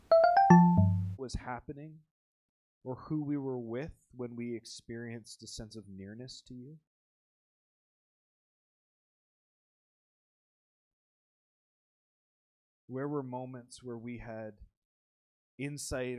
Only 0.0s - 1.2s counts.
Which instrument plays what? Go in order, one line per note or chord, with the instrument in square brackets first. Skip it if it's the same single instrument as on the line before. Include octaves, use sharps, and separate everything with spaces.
[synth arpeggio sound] E5
F5
G5
F3 A5
G2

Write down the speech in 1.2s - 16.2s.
was happening or who we were with when we experienced a sense of nearness to you. Where were moments where we had insight